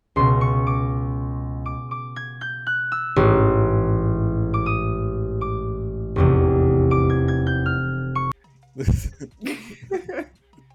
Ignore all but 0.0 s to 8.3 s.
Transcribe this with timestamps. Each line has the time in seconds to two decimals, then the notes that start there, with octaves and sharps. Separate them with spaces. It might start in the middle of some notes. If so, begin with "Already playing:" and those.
0.16 C#2 B2 C6
0.41 C#6
0.67 D6
1.66 D6
1.91 D6
2.16 G#6
2.41 G6
2.67 F#6
2.92 E6
3.16 A1 G#2 E3
4.54 D6
4.66 D#6
5.41 D6
6.16 F1 E2 C3
6.91 D6
7.10 G#6
7.28 G#6
7.47 G6
7.66 F6
8.15 C#6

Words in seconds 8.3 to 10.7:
de